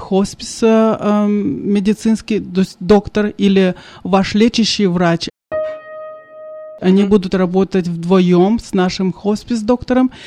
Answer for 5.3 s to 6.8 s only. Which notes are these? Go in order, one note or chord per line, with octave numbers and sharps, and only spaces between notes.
D#5